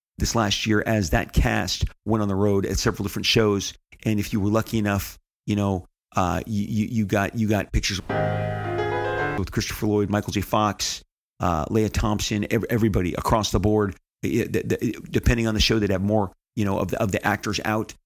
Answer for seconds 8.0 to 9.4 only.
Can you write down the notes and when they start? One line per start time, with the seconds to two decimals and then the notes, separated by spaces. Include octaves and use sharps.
8.09 G#2 G4
8.14 D#3
8.64 F4
8.78 G#4
8.91 B4
9.04 C5
9.18 D3 C5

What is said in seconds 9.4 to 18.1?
with Christopher Lloyd, Michael J. Fox, uh, Lea Thompson, everybody across the board. depending on the show, they'd have more, you know, of the, of the actors out.